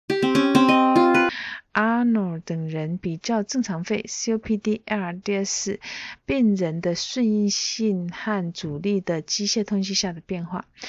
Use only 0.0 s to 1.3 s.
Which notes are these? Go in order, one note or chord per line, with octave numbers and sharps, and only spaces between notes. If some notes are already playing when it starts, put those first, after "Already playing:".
G4
C4
C#4
C4
D#5
F4
B4